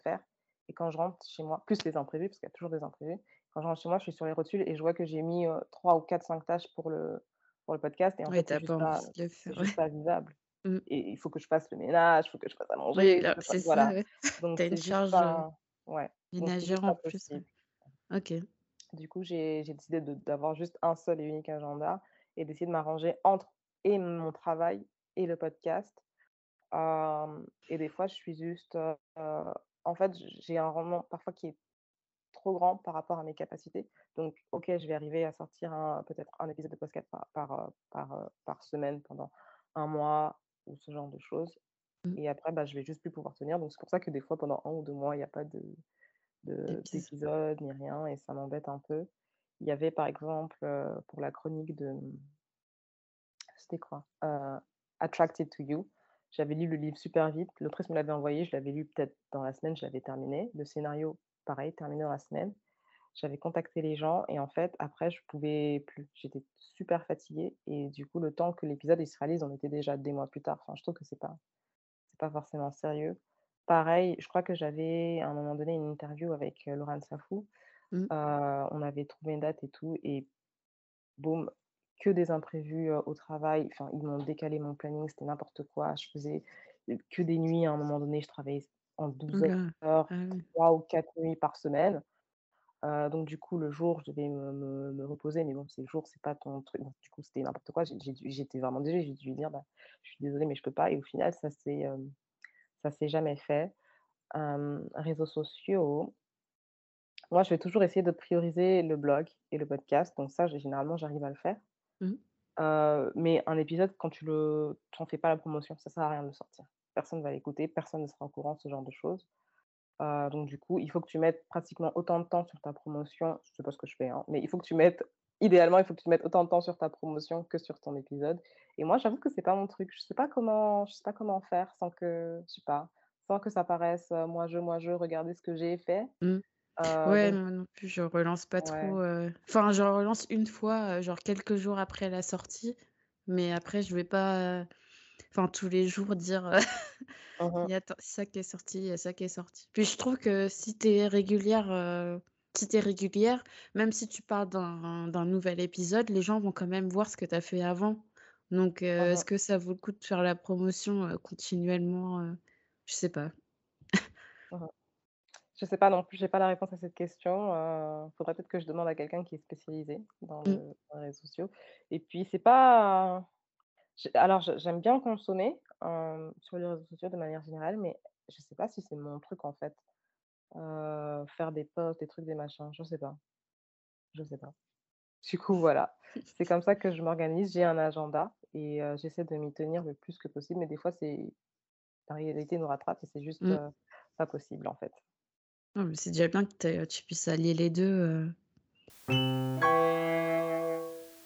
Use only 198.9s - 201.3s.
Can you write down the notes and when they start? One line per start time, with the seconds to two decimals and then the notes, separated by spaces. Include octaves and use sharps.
199.08 C3 E7 F#7
199.62 E3 B4 G5 C#6 G#6